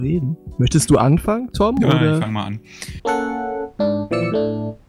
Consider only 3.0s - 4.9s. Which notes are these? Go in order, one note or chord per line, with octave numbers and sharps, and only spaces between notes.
A#3 C#4 A4 F#5
G#2 D4
A#2 E3 F3 D5 E6 C#7
A2 A3 D4